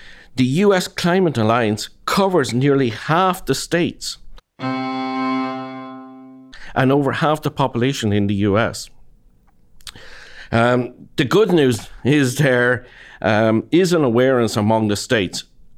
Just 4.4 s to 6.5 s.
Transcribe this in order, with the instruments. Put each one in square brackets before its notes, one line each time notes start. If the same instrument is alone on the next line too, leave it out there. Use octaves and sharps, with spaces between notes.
[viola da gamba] C3 C4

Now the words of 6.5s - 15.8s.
and over half the population in the US. Um, the good news is there um, is an awareness among the states,